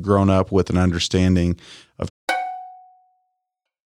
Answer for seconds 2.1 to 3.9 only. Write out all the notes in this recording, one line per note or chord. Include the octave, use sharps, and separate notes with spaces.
F#5 G5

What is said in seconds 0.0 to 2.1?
grown up with an understanding of